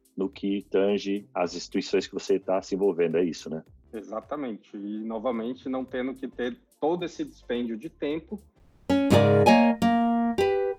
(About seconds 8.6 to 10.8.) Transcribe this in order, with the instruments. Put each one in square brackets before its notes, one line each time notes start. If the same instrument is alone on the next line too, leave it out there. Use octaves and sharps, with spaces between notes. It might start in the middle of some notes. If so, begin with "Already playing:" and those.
[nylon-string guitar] C#4
G#2 C#3 D#4 G#4 A#4 D5
A#3 C#5 D#5 G#5
A#3
G4 B4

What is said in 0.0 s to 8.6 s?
no que tange as instituições que você está se envolvendo, é isso, né? Exatamente. E novamente não tendo que ter todo esse dispêndio de tempo